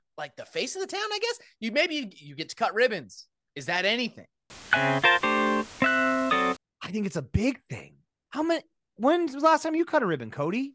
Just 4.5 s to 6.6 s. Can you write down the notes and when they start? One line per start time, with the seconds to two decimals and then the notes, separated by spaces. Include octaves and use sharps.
4.73 C#3 C4 E5 G#5 F#6
5.04 F4 A#4 C5 A5
5.23 A3 D4 G4 C5
5.82 C4 E5 F#6
6.31 F#3 C4 A4 D5 D#6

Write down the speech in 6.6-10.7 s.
I think it's a big thing. How many? When's the last time you cut a ribbon, Cody?